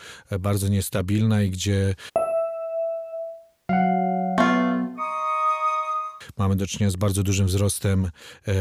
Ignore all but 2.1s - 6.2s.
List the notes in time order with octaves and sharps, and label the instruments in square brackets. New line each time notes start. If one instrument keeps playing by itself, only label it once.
[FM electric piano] E5
[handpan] F#3 [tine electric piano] F5 F#5
[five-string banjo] A3 F4 [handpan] B3
[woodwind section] D#5 A#5 C6 C#6 D#6